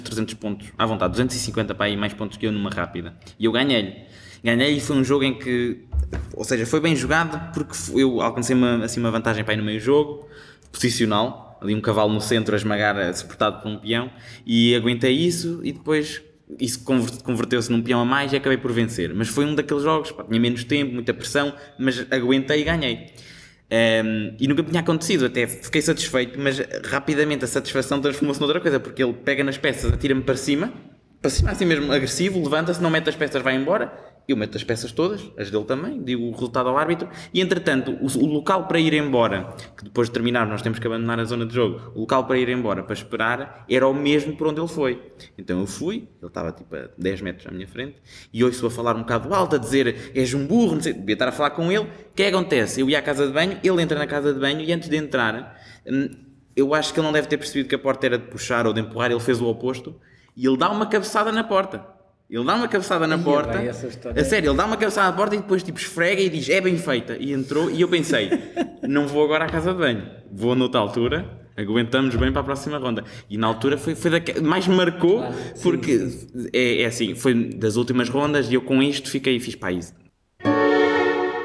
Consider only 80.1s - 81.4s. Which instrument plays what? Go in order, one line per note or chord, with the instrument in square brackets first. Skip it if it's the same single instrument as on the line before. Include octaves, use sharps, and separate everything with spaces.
[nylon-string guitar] D4 C#5 [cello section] F#4 A4 A#4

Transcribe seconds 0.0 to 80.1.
300 pontos, à vontade, 250 para aí, mais pontos que eu numa rápida. E eu ganhei-lhe. Ganhei e foi um jogo em que, ou seja, foi bem jogado porque eu alcancei uma, assim, uma vantagem para ir no meio jogo, posicional, ali um cavalo no centro a esmagar, suportado por um peão, e aguentei isso e depois isso conver- converteu-se num peão a mais e acabei por vencer. Mas foi um daqueles jogos, pá, tinha menos tempo, muita pressão, mas aguentei e ganhei. Um, e nunca tinha acontecido, até fiquei satisfeito, mas rapidamente a satisfação transformou-se noutra coisa, porque ele pega nas peças, atira-me para cima, para cima assim mesmo, agressivo, levanta-se, não mete as peças, vai embora, eu meto as peças todas, as dele também, digo o resultado ao árbitro, e entretanto, o, o local para ir embora, que depois de terminar nós temos que abandonar a zona de jogo, o local para ir embora, para esperar, era o mesmo por onde ele foi. Então eu fui, ele estava tipo a 10 metros à minha frente, e ouço-o a falar um bocado alto, a dizer, és um burro, não sei, devia estar a falar com ele, o que é que acontece? Eu ia à casa de banho, ele entra na casa de banho, e antes de entrar, hum, eu acho que ele não deve ter percebido que a porta era de puxar ou de empurrar, ele fez o oposto, e ele dá uma cabeçada na porta. Ele dá uma cabeçada na Ia porta. bem. A sério, ele dá uma cabeçada na porta e depois tipo esfrega e diz é bem feita. E entrou e eu pensei, não vou agora à casa de banho, vou noutra altura, aguentamos bem para a próxima ronda. E na altura foi, foi daque... mais me marcou Claro, sim, porque é, é assim, foi das últimas rondas e eu com isto fiquei, fiz para aí,